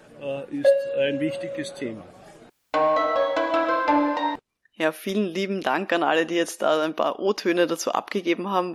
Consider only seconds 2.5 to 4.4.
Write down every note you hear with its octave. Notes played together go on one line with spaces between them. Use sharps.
D#3
E5
C#5
E4
E4
C5
D4
A#5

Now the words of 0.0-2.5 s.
ist ein wichtiges Thema.